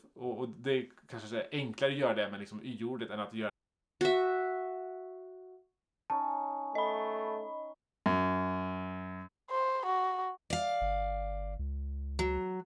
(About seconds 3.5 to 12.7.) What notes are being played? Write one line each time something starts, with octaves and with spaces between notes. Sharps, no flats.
F#4 E5
C#4 D#4 A5
A3 D#5 B5
F#2
C5
F#4
D5 F5
G1
C#2
F#3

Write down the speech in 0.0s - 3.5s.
Och, och det kanske är enklare att göra det med liksom y-ordet än att göra